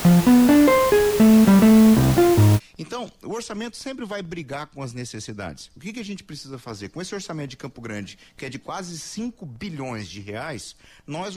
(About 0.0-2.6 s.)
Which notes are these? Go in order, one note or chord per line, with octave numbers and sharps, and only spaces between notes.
F3
B3
D4
C5
G#4
A3
G3
A3
C2
F4
G#2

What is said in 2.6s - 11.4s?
Então, o orçamento sempre vai brigar com as necessidades. O que, que a gente precisa fazer? Com esse orçamento de Campo Grande, que é de quase 5 bilhões de reais, nós